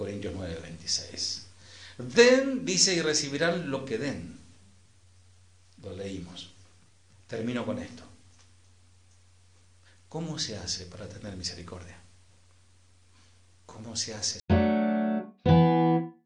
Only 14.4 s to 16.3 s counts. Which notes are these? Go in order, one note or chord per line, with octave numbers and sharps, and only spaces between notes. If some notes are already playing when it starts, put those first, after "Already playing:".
F#3 A3 D4
E3 B3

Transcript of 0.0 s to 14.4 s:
Corintios 9, 26. Den, dice, y recibirán lo que den. Lo leímos. Termino con esto. ¿Cómo se hace para tener misericordia? ¿Cómo se hace